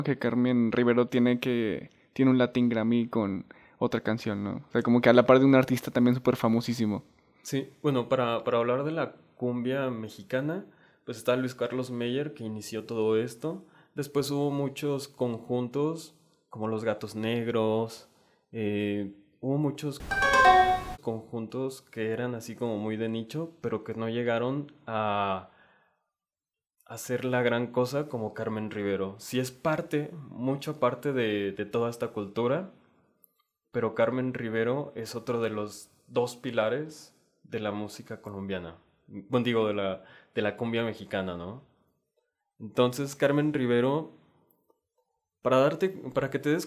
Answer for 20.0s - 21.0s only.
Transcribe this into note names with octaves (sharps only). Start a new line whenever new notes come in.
G5
C#5
C5
F#4